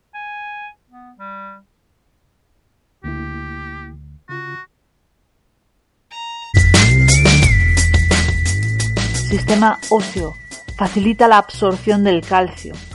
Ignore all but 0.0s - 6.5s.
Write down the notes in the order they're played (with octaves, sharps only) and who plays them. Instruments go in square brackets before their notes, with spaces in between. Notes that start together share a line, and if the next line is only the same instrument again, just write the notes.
[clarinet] G#5
B3
G3
[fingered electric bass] D2 [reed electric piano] D3 A#3 E4 [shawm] G4
[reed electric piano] C#3 F4 [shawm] F#4
[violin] A#5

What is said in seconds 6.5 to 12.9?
Sistema óseo. Facilita la absorción del calcio.